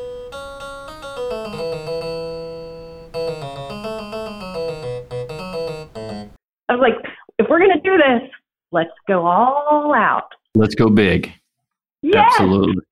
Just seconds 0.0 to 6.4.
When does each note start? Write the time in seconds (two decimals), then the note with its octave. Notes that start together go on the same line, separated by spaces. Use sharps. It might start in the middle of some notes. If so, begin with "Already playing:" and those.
Already playing: B3
0.32 C#4
0.60 C#4
0.88 D#4
1.03 C#4
1.17 B3
1.31 A3
1.45 G#3
1.53 D#3
1.59 E3
1.72 D#3
1.87 E3
2.01 E3
3.14 E3
3.28 D#3
3.42 C#3
3.56 C#3
3.70 G#3
3.84 A3
3.99 G#3
4.13 A3
4.26 G#3
4.41 F#3
4.54 E3
4.68 D#3
4.83 B2
5.11 B2
5.29 D#3
5.39 F#3
5.53 E3
5.68 D#3
5.96 A2
6.09 G#2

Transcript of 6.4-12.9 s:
I was like, if we're going to do this, let's go all out. Let's go big. Yes, Absolutely.